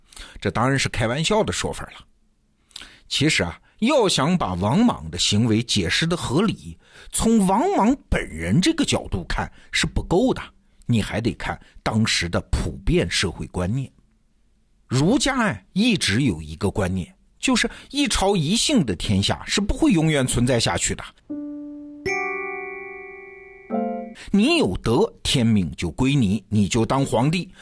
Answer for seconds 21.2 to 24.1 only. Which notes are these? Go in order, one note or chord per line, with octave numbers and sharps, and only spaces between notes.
D4
F#4 G4 B6 C#7 D7
G#3 A#3 A4 C5 F5